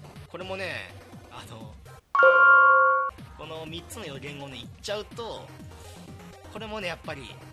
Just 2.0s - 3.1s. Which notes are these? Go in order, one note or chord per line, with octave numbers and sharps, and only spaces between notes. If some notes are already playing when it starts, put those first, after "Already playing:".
C5 C#6 F6